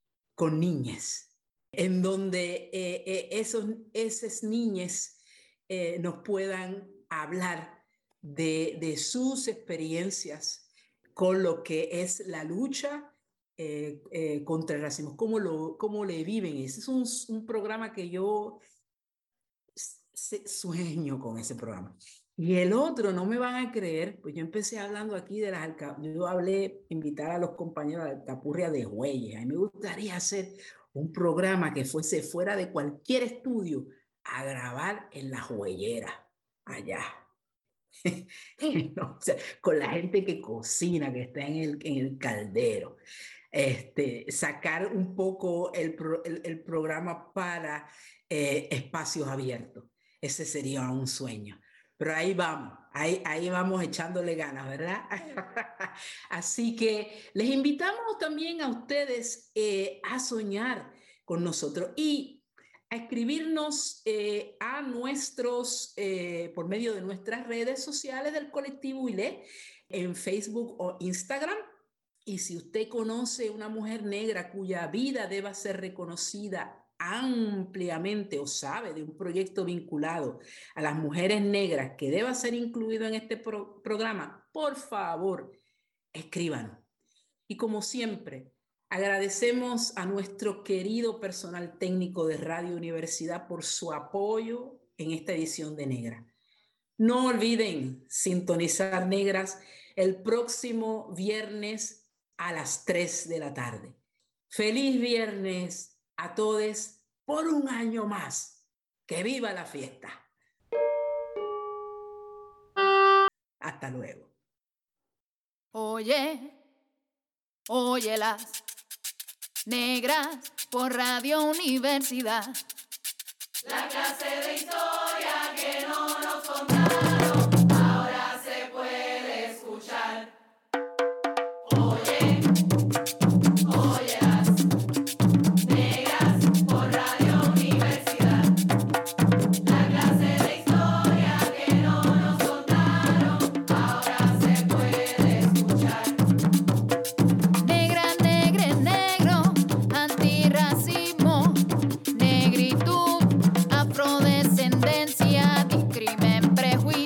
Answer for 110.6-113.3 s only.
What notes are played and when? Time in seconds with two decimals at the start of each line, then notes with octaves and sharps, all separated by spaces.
110.72 A#4 D5
111.36 G#4
112.77 G4 F#6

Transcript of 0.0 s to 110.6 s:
con niñas, en donde eh, eh, esos, esas niñas nos puedan hablar de, de sus experiencias con lo que es la lucha eh, eh, contra el racismo, cómo, lo, cómo le viven. Ese es un, un programa que yo sueño con ese programa. Y el otro, no me van a creer, pues yo empecé hablando aquí de las yo hablé, invitar a los compañeros de Alcapurria de Huelles. A mí me gustaría hacer un programa que fuese fuera de cualquier estudio a grabar en la huellera, allá. con la gente que cocina, que está en el, en el caldero este, sacar un poco el, el, programa para eh, espacios abiertos. Ese sería un sueño. Pero ahí vamos, ahí, ahí vamos echándole ganas, ¿verdad? Así que les invitamos también a ustedes eh, a soñar con nosotros y a escribirnos eh, a nuestros, por medio de nuestras redes sociales del colectivo ILE, en Facebook o Instagram y si usted conoce una mujer negra cuya vida deba ser reconocida ampliamente o sabe de un proyecto vinculado a las mujeres negras que deba ser incluido en este programa, por favor, escríbanos. Y como siempre, agradecemos a nuestro querido personal técnico de Radio Universidad por su apoyo en esta edición de Negra. No olviden sintonizar Negras el próximo viernes a las 3 de la tarde. Feliz viernes a todos por un año más. Que viva la fiesta.